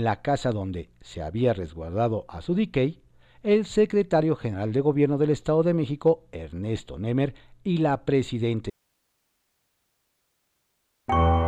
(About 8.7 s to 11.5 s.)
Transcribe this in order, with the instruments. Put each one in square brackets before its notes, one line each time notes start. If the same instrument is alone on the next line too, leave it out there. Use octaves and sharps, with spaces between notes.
[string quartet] E2 [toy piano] G5 C#6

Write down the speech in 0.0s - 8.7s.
la casa donde se había resguardado a su Sudikey el secretario general de Gobierno del Estado de México, Ernesto Nemer, y la presidenta